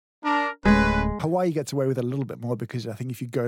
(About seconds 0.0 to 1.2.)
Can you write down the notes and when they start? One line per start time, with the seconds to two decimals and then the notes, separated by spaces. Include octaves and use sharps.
0.24 D4 A#4
0.65 D1 G#3 A3 C#4 B4